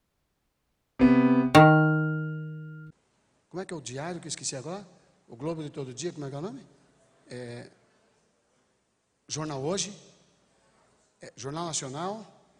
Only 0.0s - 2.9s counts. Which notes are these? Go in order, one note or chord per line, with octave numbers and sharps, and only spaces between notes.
C3 B3
D#3 F6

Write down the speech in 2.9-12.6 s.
Como é que é o diário que eu esqueci agora? O Globo de todo dia, como é que é o nome? É, Jornal Hoje, é, Jornal Nacional,